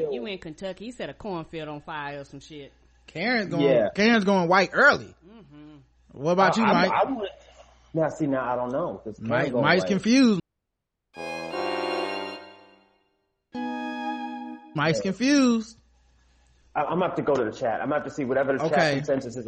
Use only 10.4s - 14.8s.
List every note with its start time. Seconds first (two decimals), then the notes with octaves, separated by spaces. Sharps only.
11.16 E2 C5 G#5
11.53 G2 D#4 F4 F#4 C5 F6
13.55 B3 D#4 G#5